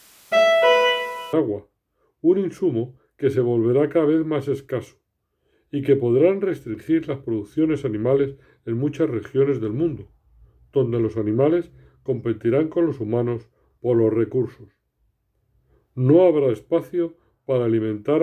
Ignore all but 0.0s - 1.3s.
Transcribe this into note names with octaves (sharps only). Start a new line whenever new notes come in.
E5
B4